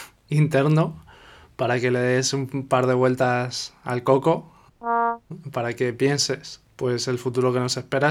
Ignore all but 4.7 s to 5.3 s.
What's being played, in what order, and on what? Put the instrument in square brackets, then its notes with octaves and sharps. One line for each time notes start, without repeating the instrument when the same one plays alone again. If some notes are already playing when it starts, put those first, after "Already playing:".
[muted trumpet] A#3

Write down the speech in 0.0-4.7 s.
interno para que le des un par de vueltas al coco